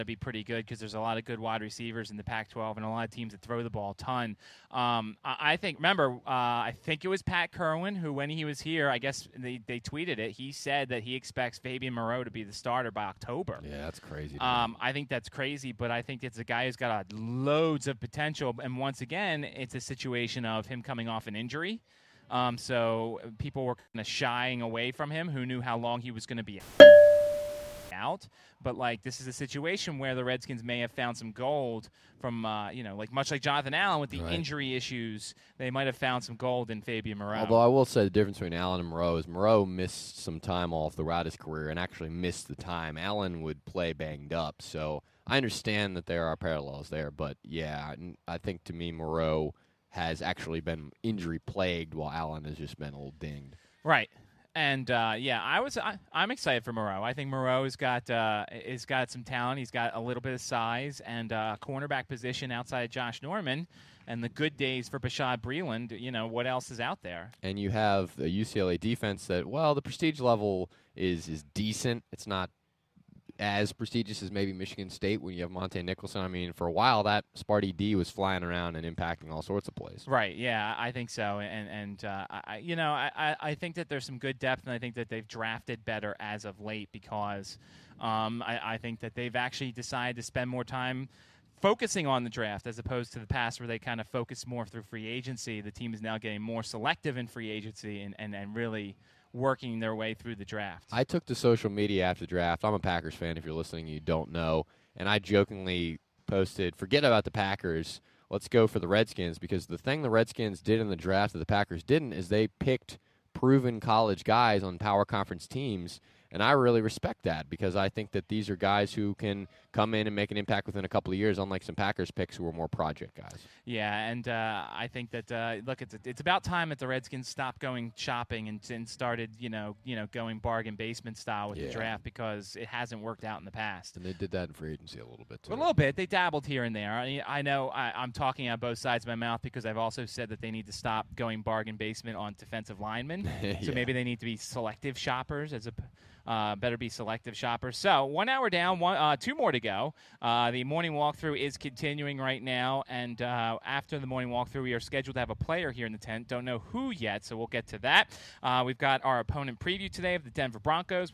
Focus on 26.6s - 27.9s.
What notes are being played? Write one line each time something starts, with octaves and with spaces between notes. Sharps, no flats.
D5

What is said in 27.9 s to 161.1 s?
out. But like this is a situation where the Redskins may have found some gold from, uh, you know, like much like Jonathan Allen with the Right. injury issues, they might have found some gold in Fabian Moreau. Although I will say the difference between Allen and Moreau is Moreau missed some time off throughout his career and actually missed the time. Allen would play banged up, so I understand that there are parallels there. But yeah, I think to me Moreau has actually been injury plagued, while Allen has just been a little dinged. Right. And uh, yeah, I was I, I'm excited for Moreau. I think Moreau's got uh, has got some talent. He's got a little bit of size and uh, cornerback position outside of Josh Norman, and the good days for Bashad Breeland. You know what else is out there? And you have a UCLA defense that, well, the prestige level is is decent. It's not as prestigious as maybe Michigan State when you have Montae Nicholson. I mean, for a while that Sparty D was flying around and impacting all sorts of plays. Right. Yeah, I think so. And and uh, I, you know, I, I think that there's some good depth, and I think that they've drafted better as of late because um, I, I think that they've actually decided to spend more time focusing on the draft as opposed to the past where they kind of focused more through free agency. The team is now getting more selective in free agency and, and, and really working their way through the draft. I took to social media after the draft. I'm a Packers fan. If you're listening, you don't know. And I jokingly posted, "Forget about the Packers. Let's go for the Redskins." Because the thing the Redskins did in the draft that the Packers didn't is they picked proven college guys on power conference teams. And I really respect that because I think that these are guys who can come in and make an impact within a couple of years, unlike some Packers picks who are more project guys. Yeah, and uh, I think that uh, look, it's it's about time that the Redskins stopped going shopping and, and started, you know, you know, going bargain basement style with Yeah. the draft because it hasn't worked out in the past. And they did that in free agency a little bit too. A little bit. They dabbled here and there. I, I know I, I'm talking out both sides of my mouth because I've also said that they need to stop going bargain basement on defensive linemen. So maybe they need to be selective shoppers as a. Uh, better be selective shoppers. So one hour down, one, uh, two more to go. Uh, the morning walkthrough is continuing right now, and uh, after the morning walkthrough, we are scheduled to have a player here in the tent. Don't know who yet, so we'll get to that. Uh, we've got our opponent preview today of the Denver Broncos.